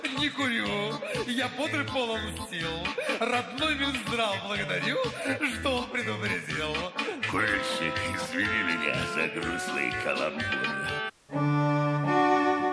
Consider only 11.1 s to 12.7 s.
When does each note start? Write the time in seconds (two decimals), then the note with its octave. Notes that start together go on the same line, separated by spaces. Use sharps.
11.32 D3 D4
12.04 D4 F#4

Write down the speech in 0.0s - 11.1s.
не курю. Я бодрый полон сил. Родной Минздрав благодарю, что он предупредил. Курильщик, извини меня за грустные каламбуры.